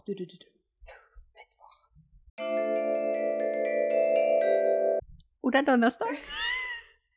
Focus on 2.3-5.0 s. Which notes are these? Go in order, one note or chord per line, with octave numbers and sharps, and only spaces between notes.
A3 D4 F4 C5 E5
A4 C5
D5 F5
C5 E5
B4 D5
A4 C5
C5
B4 D5
C5 E5
D5 F5
G4 B4